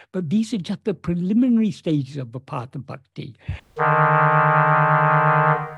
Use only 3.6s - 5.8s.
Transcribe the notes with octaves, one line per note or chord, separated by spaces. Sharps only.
D3 D#3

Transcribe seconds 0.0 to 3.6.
But these are just the preliminary stages of the path of bhakti.